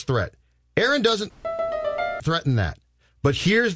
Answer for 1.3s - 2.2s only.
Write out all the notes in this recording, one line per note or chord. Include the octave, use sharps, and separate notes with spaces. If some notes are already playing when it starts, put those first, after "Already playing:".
E5
E5
D#5
D5
F5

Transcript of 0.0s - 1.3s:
threat. Aaron doesn't